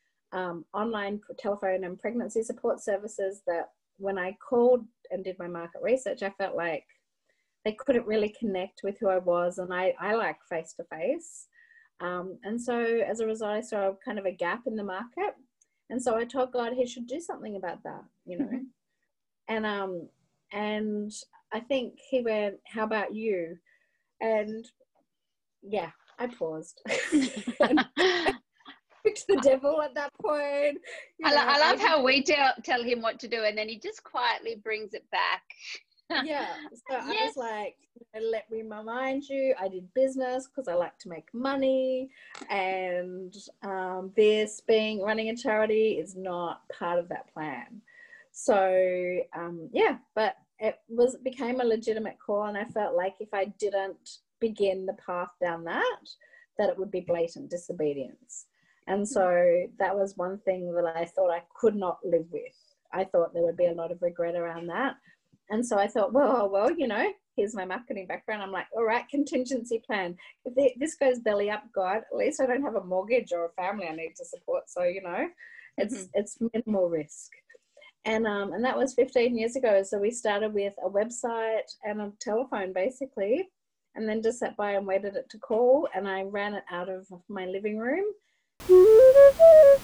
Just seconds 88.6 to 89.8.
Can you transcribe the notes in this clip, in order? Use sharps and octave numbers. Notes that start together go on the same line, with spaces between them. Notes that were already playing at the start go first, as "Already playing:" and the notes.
F#4
A4
C5
C#5
E5
D#5
C#5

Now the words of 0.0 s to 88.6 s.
um, online telephone and pregnancy support services that when I called and did my market research, I felt like they couldn't really connect with who I was, and I, I like face to face. And so as a result, I saw kind of a gap in the market. And so I told God he should do something about that, you know. Mm-hmm. And um and I think he went, How about you? And yeah, I paused. to the devil at that point. I, lo- I, love how we tell, tell him what to do and then he just quietly brings it back yeah. So yes. I was like, let me remind you, I did business because I like to make money. And um, this being running a charity is not part of that plan. So um, yeah, but it was became a legitimate call and I felt like if I didn't begin the path down that, that it would be blatant disobedience. And so that was one thing that I thought I could not live with. I thought there would be a lot of regret around that. And so I thought, well, well, you know, here's my marketing background. I'm like, all right, contingency plan. If this goes belly up, God, at least I don't have a mortgage or a family I need to support. So you know, it's mm-hmm. it's minimal risk. And um, and that was 15 years ago. So we started with a website and a telephone, basically, and then just sat by and waited it to call. And I ran it out of my living room.